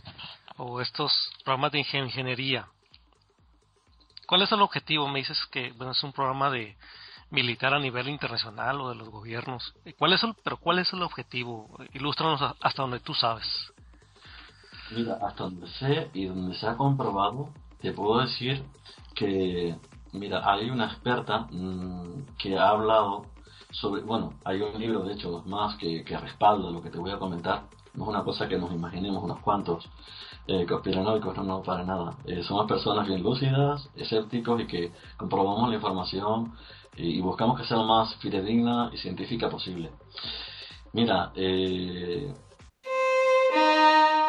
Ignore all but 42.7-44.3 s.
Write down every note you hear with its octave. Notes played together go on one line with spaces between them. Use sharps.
C5
D#4